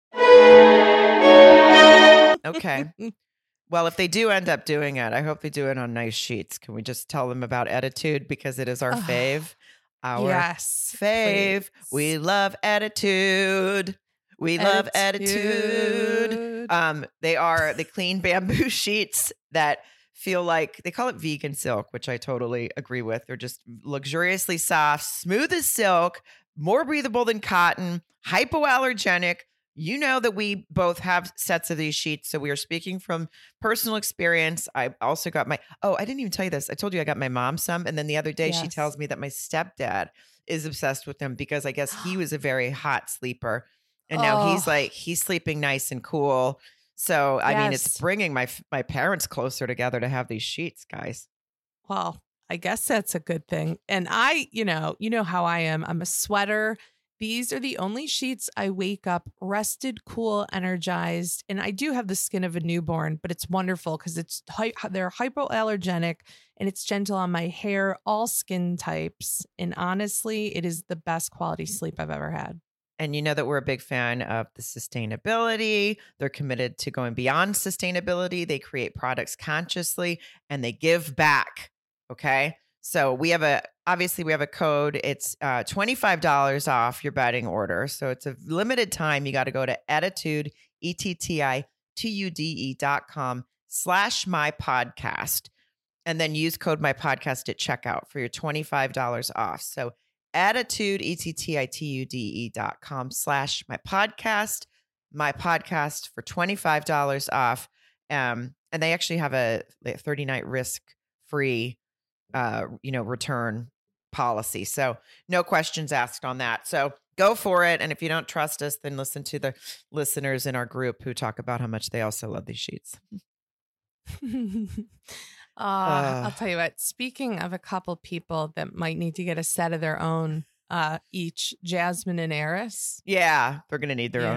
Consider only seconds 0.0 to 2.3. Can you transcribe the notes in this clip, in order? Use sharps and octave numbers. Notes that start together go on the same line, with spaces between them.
A3 D#4 G#4 B4
A3 D#4 F#4 C#5
D#5